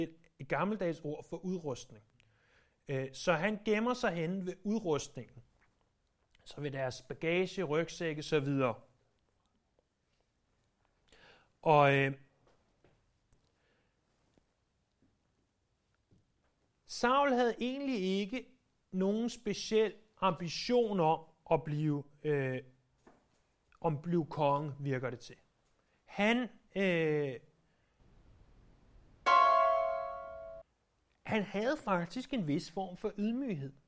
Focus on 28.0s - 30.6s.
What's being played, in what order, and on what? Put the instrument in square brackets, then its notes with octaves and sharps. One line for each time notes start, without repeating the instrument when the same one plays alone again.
[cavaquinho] C#5 E5 F5 C6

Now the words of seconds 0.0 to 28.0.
er et gammeldags ord for udrustning. Øh, så han gemmer sig hen ved udrustningen så vil deres bagage, rygsække så videre. Og øh, Saul havde egentlig ikke nogen speciel ambition om at blive, øh, om blive konge, virker det til. Han, øh,